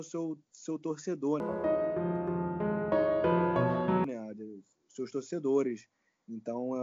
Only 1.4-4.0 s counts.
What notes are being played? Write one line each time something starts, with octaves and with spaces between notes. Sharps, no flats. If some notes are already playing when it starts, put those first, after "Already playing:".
Already playing: F3 G#3 B4
C#5
D#4 D#5
F3
F3
G#3
D#4 C#5
F3 B4
B2 C#5
F#3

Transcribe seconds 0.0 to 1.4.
seu, seu torcedor,